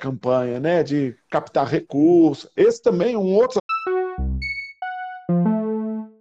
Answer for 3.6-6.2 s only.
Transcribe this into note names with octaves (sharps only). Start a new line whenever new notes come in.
E6
F#4
C2
C#7
F#5
F3
A3